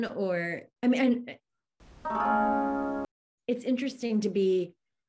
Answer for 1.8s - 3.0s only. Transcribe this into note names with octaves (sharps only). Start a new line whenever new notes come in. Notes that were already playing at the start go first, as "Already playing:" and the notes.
D#4
A3
G#3
F4
C#4